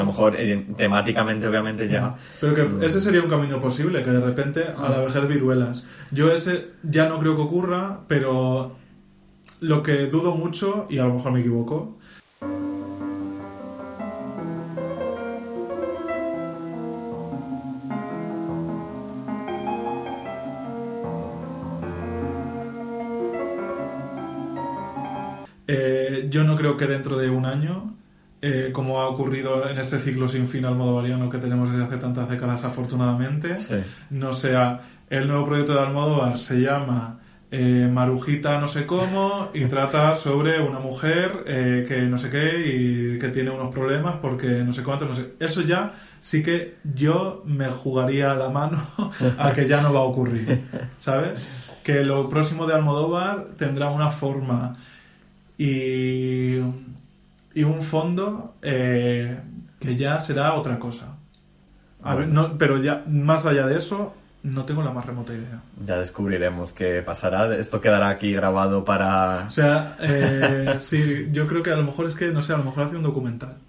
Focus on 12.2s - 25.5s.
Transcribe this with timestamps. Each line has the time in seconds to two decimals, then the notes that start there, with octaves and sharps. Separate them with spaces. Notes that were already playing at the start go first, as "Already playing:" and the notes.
12.42 G2 C#5
12.61 G2
12.81 G2
13.00 G2
13.21 G3
13.39 G3
13.59 C4
13.79 G3
13.99 G#3 E5
14.19 C3
14.38 E3
14.57 E3
14.77 G3 C5
14.89 C#5
14.96 A#3 C5
15.16 A#3 A#4
15.36 A#3
15.56 F3
15.70 C#5
15.75 E4
15.82 C5
15.94 E4
16.08 E5
16.14 C4
16.34 E3
16.53 E3
16.73 A#3
16.93 A#3
17.12 E2
17.32 C#3
17.51 C#3
17.70 C#3
17.90 G#3 F5
18.10 E3
18.30 E3
18.49 E2
18.68 G#3
18.88 C3
19.08 C3
19.28 G#3
19.47 F3 G5
19.67 A#3 G#5
19.86 C3 G#5
20.06 C#4 G5
20.25 G3 E5
20.45 C#3
20.64 A#3
20.84 A#3
21.04 E2
21.23 E2
21.42 C4
21.62 E2
21.82 F2
22.02 A#3
22.22 C#3
22.41 A#3
22.61 A#3
22.80 A#3
23.00 A#3
23.20 F3
23.33 E5
23.39 C#4 C#5
23.58 G3
23.69 C#5
23.78 C#3 E5
23.98 C#3
24.17 E4 G5
24.37 C#3
24.56 C#4 A#5
24.76 G3
24.96 C#3 G#5
25.05 G5
25.14 G3 G#5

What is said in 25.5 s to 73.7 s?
eh, yo no creo que dentro de un año, eh, como ha ocurrido en este ciclo sin fin almodovariano que tenemos desde hace tantas décadas afortunadamente, Sí. no sea el nuevo proyecto de Almodóvar se llama eh, Marujita no sé cómo y trata sobre una mujer eh, que no sé qué y que tiene unos problemas porque no sé cuánto, no sé. Eso ya sí que yo me jugaría la mano a que ya no va a ocurrir, ¿sabes? Que lo próximo de Almodóvar tendrá una forma y, y un fondo eh, que ya será otra cosa. A ver, Bueno. no, pero ya más allá de eso, no tengo la más remota idea. Ya descubriremos qué pasará. Esto quedará aquí grabado para... O sea, eh, sí, yo creo que a lo mejor es que, no sé, a lo mejor hace un documental.